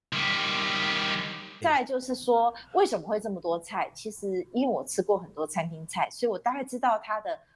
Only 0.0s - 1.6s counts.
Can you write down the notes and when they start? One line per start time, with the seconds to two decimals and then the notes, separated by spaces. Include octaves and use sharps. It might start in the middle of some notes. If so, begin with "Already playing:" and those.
0.13 D#3 G3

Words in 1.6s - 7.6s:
再来就是说，为什么会这么多菜？其实因为我吃过很多餐厅菜，所以我大概知道它的